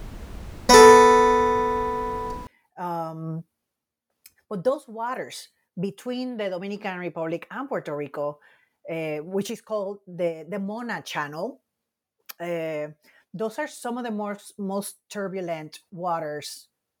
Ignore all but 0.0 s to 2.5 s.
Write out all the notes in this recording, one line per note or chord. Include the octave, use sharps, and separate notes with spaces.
B3 A4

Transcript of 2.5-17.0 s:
Um, but those waters between the Dominican Republic and Puerto Rico, uh, which is called the, the Mona Channel, uh, those are some of the most, most turbulent waters